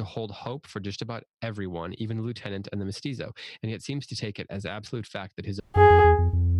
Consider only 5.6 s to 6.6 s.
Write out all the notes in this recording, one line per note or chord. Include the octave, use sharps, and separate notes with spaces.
F#2 G#4
F2
E2
F2
F2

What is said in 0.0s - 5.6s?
to hold hope for just about everyone, even the lieutenant and the mestizo, and yet seems to take it as absolute fact that his